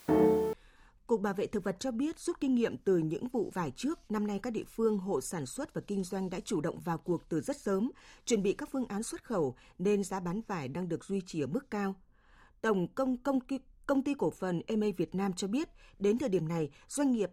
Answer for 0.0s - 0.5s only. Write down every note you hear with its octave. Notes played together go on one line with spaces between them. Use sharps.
D#2 D#3 F#3 A3 A4